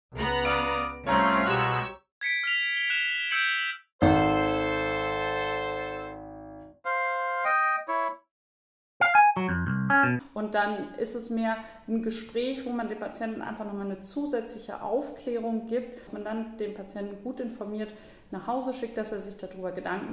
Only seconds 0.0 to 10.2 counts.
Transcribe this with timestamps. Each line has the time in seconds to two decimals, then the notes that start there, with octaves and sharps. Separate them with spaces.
0.14 C#2 B3 A#5
0.45 D5 F5 D#6 D7
1.06 C2 A3 C4 C#4 F4 C#5 F5 A#5
1.45 B2 G#3 G4 C#6 E6 F#6
2.21 G#6 B6 C#7 D7
2.43 F6 B6 F7
2.75 G7
2.90 F#6 E7
3.18 G7
3.31 E6 G6 G#6 C#7 D7 F#7
4.02 G#1 A4 C5
6.85 C5 F5
7.45 D#5 G5
7.88 E4 C#5
9.01 F5
9.15 G#5
9.37 F#3
9.49 F2
9.67 C2
9.90 C#4
10.03 B2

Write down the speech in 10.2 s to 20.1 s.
Und dann ist es mehr ein Gespräch, wo man den Patienten einfach nochmal eine zusätzliche Aufklärung gibt, dass man dann den Patienten gut informiert nach Hause schickt, dass er sich darüber Gedanken